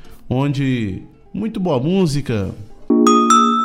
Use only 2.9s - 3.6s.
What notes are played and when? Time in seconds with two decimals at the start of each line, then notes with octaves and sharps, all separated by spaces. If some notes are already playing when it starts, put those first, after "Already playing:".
Already playing: A#3 D4 F4 G#4
3.07 D#6
3.30 E6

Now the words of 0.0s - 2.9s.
onde muito boa música,